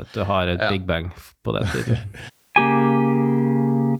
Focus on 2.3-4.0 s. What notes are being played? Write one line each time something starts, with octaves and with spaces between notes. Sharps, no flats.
C#3 A#3 G4 G#5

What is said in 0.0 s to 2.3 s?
du har et Ja. big bang på den tiden.